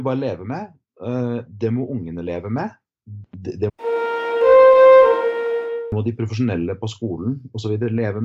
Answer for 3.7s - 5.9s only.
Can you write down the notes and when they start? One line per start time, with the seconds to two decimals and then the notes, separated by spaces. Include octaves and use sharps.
3.83 A#4
4.44 C5
4.75 C5
5.05 A#4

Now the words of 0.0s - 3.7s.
vi bare leve med. Uh, det må ungene leve med. Det, det